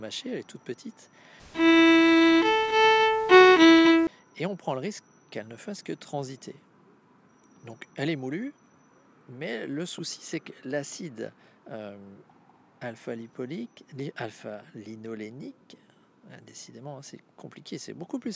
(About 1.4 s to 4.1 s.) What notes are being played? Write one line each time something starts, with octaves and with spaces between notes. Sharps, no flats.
E4
A4
A4
F#4
E4